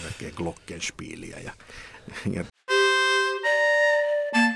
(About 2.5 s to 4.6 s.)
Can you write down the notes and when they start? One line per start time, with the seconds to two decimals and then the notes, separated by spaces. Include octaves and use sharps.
2.69 G4 C5
3.44 D5 A#5
4.34 A#3 A5